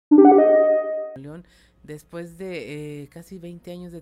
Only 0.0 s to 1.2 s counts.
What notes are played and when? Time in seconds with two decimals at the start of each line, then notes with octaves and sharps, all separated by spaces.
0.11 D4
0.18 G4
0.25 F#5
0.32 G4
0.38 D#5